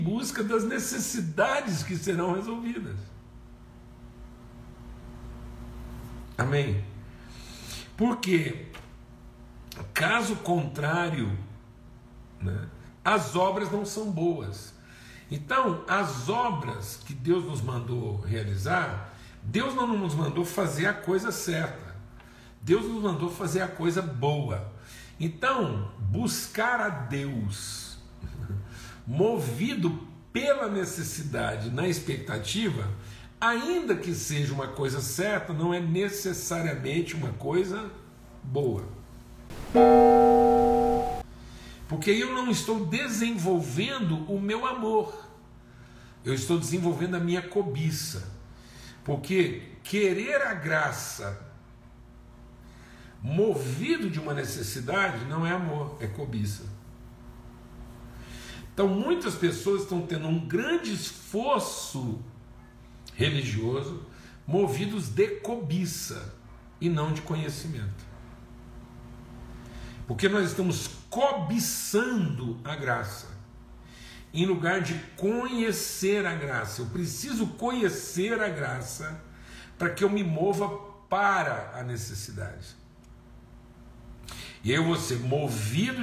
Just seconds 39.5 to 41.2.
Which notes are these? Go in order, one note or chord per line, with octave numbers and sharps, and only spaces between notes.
B3 A#4 D#5 F#5 G5